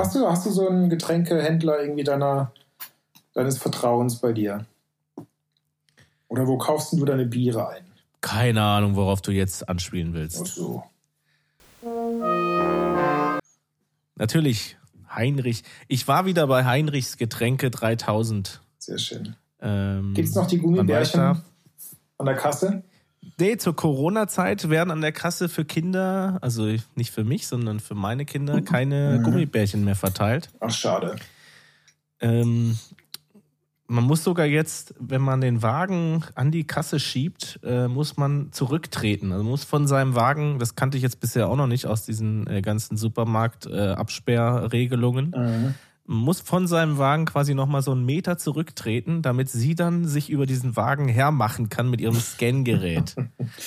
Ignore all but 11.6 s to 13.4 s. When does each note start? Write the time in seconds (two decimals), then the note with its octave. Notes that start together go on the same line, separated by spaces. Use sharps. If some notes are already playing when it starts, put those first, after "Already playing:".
11.84 A#3
12.23 F3 D#5
12.57 D#2
12.94 D3 A4 C5 D#5